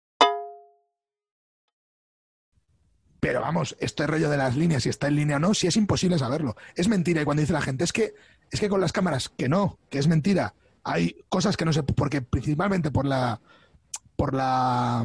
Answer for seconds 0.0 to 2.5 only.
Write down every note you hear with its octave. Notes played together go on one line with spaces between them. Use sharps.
G#4 F5 B5